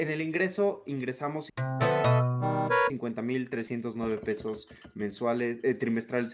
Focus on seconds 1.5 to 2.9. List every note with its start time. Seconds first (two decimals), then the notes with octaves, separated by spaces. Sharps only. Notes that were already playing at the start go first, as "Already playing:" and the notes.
1.57 C3
1.81 D3 F3 B3 A4 E5
2.04 B2 D#5
2.41 D#3 G3
2.70 A#4 B4 C#5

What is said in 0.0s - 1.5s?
en el ingreso ingresamos